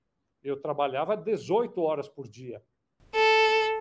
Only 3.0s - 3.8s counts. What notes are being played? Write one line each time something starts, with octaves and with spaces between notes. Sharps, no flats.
A4